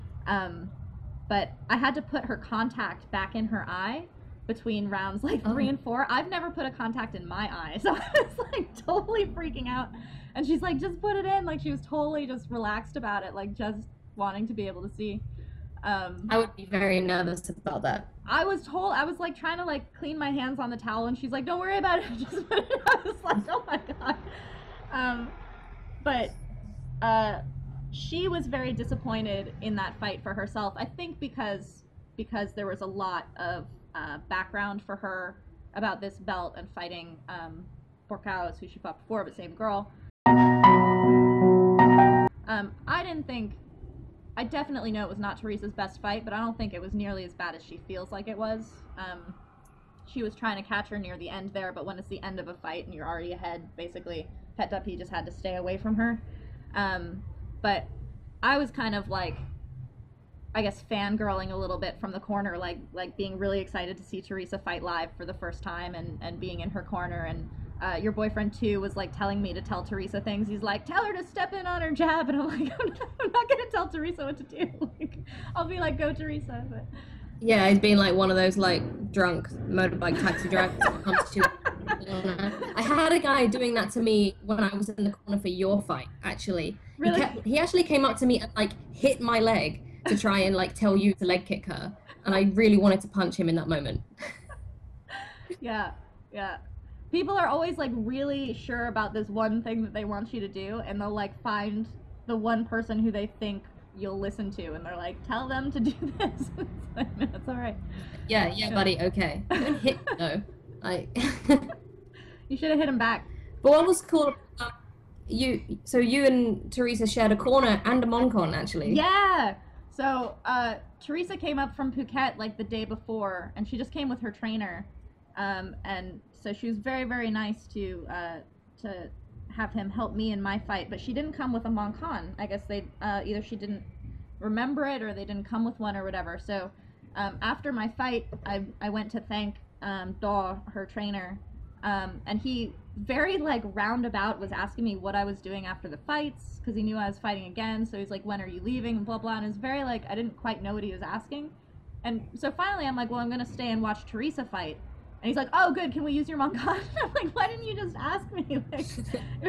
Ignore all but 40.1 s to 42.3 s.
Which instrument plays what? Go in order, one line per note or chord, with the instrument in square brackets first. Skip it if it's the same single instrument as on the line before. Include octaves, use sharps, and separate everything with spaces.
[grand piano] B2 A#5
F#3 B5
B2
F#3
B2 A#5
G5